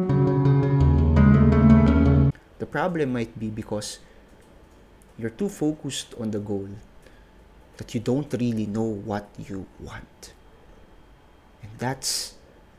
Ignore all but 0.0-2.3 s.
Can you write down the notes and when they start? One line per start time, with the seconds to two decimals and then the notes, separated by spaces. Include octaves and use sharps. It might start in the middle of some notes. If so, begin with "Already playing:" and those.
Already playing: F#3
0.09 C#3
0.27 C#3
0.45 C#3
0.63 C#3
0.80 D#2
0.98 D#2
1.16 C#3 G#3
1.34 D#2 A3
1.52 C#3 A3
1.70 D#2 A3
1.87 D#2 C#4
2.05 C#3